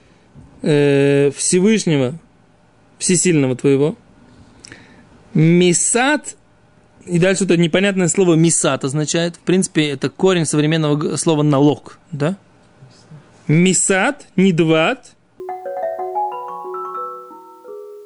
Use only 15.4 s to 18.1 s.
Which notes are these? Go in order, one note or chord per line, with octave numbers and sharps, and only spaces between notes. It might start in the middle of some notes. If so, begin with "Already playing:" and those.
Already playing: F#4
F#5
B4 C#5
F#5
E5
F#4 F#5
G#5
B4 B5
C#6
F#4
E6
C#6
B4 E6
E4
G#4 B4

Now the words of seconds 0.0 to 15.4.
э, Всевышнего, Всесильного твоего, Мисат И дальше это непонятное слово «мисат» означает. В принципе, это корень современного слова «налог». Да? Мисат, недват,